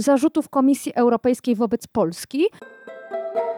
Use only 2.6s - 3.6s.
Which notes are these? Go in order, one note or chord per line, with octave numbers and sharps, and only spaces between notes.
C5
C5 E5
G4 E5
A#4 E5 F5 A#5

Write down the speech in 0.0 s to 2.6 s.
zarzutów Komisji Europejskiej wobec Polski,